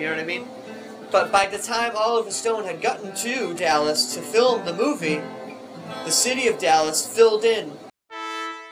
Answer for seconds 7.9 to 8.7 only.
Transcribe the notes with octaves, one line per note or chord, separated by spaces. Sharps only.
E4 A4